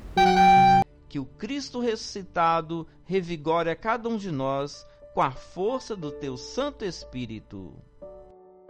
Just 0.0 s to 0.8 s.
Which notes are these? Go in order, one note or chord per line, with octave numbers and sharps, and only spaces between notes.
F#3 G5
F#5
G5
C3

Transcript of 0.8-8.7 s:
Que o Cristo ressuscitado revigore a cada um de nós com a força do teu Santo Espírito.